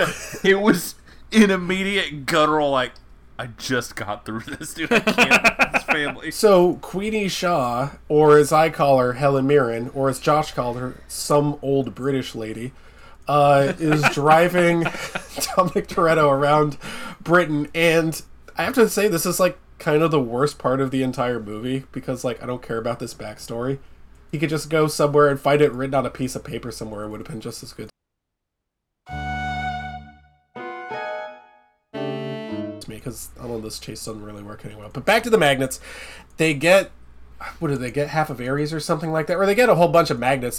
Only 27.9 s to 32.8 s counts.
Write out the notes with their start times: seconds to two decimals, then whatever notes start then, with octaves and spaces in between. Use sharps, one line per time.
29.09 D2 F#5
30.56 B3 F4 F#5
30.91 A4 D#5 G#5
31.94 C#3 A3 D4 G4
32.48 G#2 D#4 E4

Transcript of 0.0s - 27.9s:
her, it was an immediate guttural, like, I just got through this, dude. I can't this family. So Queenie Shaw, or as I call her, Helen Mirren, or as Josh called her, some old British lady, uh, is driving Dominic Toretto around Britain, and I have to say this is like kind of the worst part of the entire movie because like I don't care about this backstory. he could just go somewhere and find it written on a piece of paper somewhere. It would have been just as good